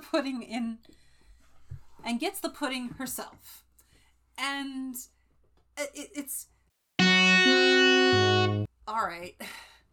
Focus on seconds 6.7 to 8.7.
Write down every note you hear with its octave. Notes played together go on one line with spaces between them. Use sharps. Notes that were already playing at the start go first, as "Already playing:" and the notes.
F#3 F#4
C4
G#2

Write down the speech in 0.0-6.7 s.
pudding in, and gets the pudding herself. And it, it's